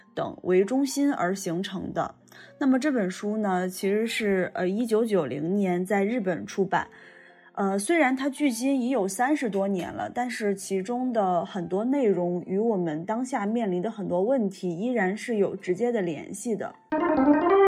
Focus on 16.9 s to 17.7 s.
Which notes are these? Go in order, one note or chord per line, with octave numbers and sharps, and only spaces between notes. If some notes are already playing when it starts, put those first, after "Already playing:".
D#4
F4
D#4
C4
D4
D#4
F4
G4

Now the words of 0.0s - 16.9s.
等为中心而形成的。那么这本书呢，其实是呃一九九零年在日本出版。呃，虽然它距今已有三十多年了，但是其中的很多内容与我们当下面临的很多问题依然是有直接的联系的。